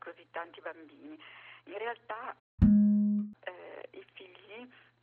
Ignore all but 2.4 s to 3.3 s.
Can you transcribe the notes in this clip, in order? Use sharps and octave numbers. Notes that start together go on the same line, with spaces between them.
G#3